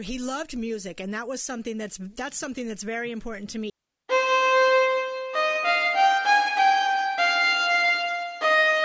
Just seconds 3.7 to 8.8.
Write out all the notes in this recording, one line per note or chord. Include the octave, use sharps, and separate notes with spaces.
C5
D#5
F5
G5
G#5
G5
F5
D#5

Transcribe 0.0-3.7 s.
He loved music, and that was something that's that's something that's very important to me